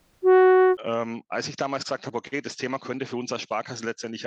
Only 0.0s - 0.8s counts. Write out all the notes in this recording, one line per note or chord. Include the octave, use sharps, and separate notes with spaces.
F#4